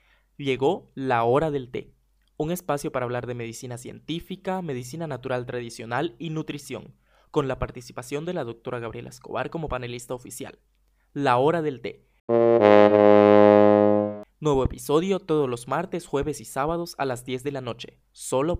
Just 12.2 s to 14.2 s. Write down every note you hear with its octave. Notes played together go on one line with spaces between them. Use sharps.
A#2
G#2
G#2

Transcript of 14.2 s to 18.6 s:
Nuevo episodio todos los martes, jueves y sábados a las 10 de la noche, solo